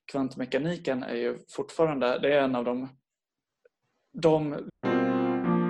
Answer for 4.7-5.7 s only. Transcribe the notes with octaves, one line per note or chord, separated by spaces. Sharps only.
B2 G3 C4 F4 A#4
F3 A#3 D4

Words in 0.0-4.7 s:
kvantmekaniken är ju fortfarande det är en av de, de